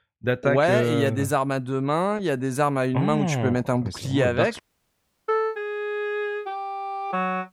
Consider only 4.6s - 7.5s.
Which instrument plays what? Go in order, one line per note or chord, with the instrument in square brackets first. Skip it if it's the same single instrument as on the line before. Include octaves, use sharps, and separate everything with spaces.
[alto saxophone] A4
G#4
G4
F#3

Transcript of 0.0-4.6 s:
d'attaque. Ouais, il y a euh, des armes à deux mains, il y a des armes à une main où tu peux oh, mettre un bouclier avec.